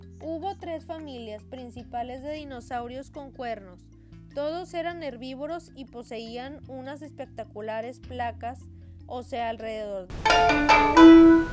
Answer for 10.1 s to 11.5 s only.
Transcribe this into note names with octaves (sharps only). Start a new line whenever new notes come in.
A4 F5
D4
G#3 D4 A4
E4 B4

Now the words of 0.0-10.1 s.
Hubo tres familias principales de dinosaurios con cuernos. Todos eran herbívoros y poseían unas espectaculares placas, o sea, alrededor